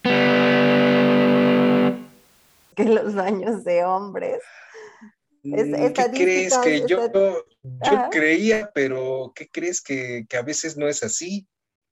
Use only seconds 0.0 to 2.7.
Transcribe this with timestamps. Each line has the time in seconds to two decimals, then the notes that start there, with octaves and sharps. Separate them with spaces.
0.05 G3 B3